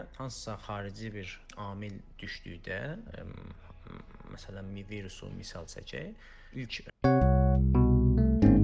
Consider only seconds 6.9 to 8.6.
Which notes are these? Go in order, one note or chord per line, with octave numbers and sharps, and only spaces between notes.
C3 C#5 F#5
C2
B2
A3
G1 G#2 A#3 C4 C#4